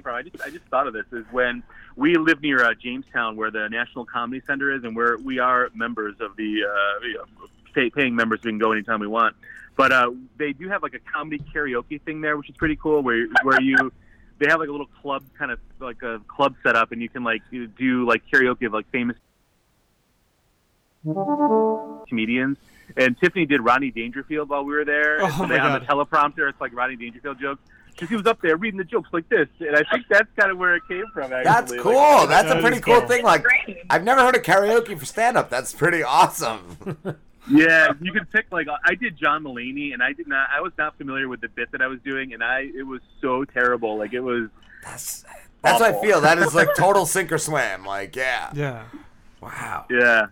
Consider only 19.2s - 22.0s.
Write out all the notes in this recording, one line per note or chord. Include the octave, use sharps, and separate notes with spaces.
D#3
G3
D4
D4
A3